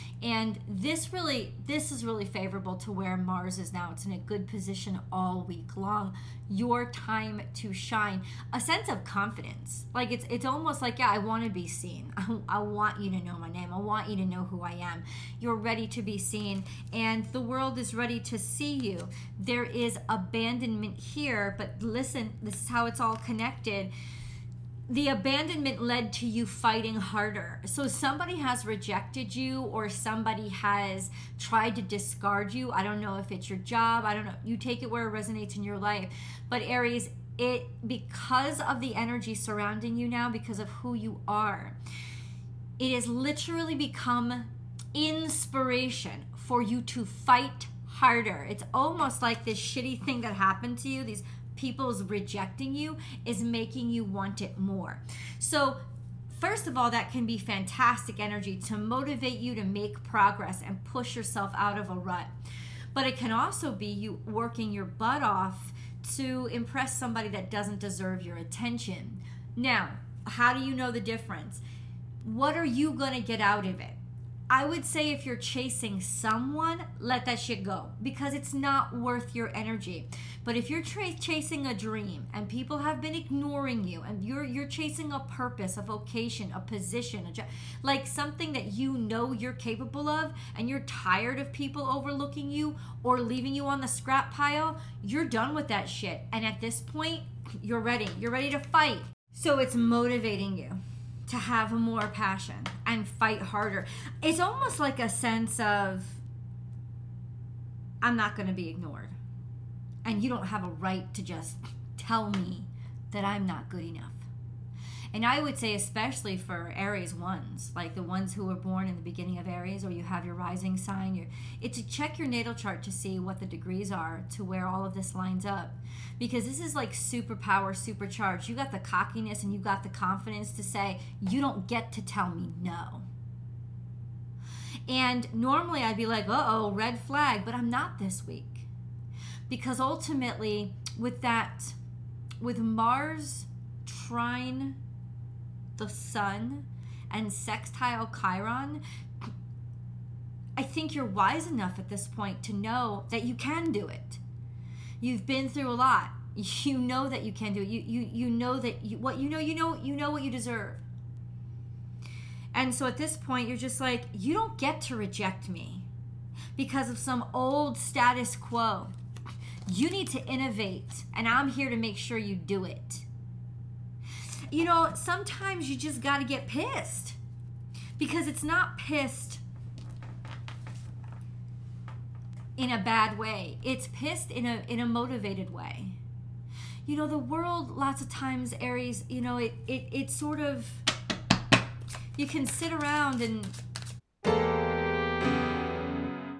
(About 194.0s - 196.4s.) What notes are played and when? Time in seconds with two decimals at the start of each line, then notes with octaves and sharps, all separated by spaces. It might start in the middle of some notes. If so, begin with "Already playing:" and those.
194.25 E2 G#3 A#3 G4 A4 A5
195.21 F#2 C#3 B3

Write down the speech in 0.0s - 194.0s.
And this really, this is really favorable to where Mars is now. It's in a good position all week long. Your time to shine. A sense of confidence. Like it's, it's almost like, yeah, I want to be seen. I, I want you to know my name. I want you to know who I am. You're ready to be seen, and the world is ready to see you. There is abandonment here, but listen, this is how it's all connected the abandonment led to you fighting harder. So somebody has rejected you or somebody has tried to discard you. I don't know if it's your job, I don't know. You take it where it resonates in your life. But Aries, it because of the energy surrounding you now because of who you are. It has literally become inspiration for you to fight harder. It's almost like this shitty thing that happened to you, these people's rejecting you is making you want it more. So, first of all, that can be fantastic energy to motivate you to make progress and push yourself out of a rut. But it can also be you working your butt off to impress somebody that doesn't deserve your attention. Now, how do you know the difference? What are you going to get out of it? I would say if you're chasing someone, let that shit go because it's not worth your energy. But if you're tra- chasing a dream and people have been ignoring you and you're you're chasing a purpose, a vocation, a position, a job, like something that you know you're capable of and you're tired of people overlooking you or leaving you on the scrap pile, you're done with that shit. And at this point, you're ready. You're ready to fight. So it's motivating you to have more passion and fight harder. It's almost like a sense of I'm not going to be ignored. And you don't have a right to just tell me that I'm not good enough. And I would say, especially for Aries ones, like the ones who were born in the beginning of Aries, or you have your rising sign, it's to check your natal chart to see what the degrees are to where all of this lines up. Because this is like superpower, supercharged. You got the cockiness and you got the confidence to say, you don't get to tell me no. And normally I'd be like, uh oh, red flag, but I'm not this week because ultimately with that with mars trine the sun and sextile chiron i think you're wise enough at this point to know that you can do it. You've been through a lot. You know that you can do it. You you, you know that you, what you know you know you know what you deserve. And so at this point you're just like you don't get to reject me because of some old status quo. You need to innovate, and I'm here to make sure you do it. You know, sometimes you just got to get pissed because it's not pissed in a bad way. It's pissed in a in a motivated way. You know, the world lots of times Aries, you know, it it it sort of you can sit around and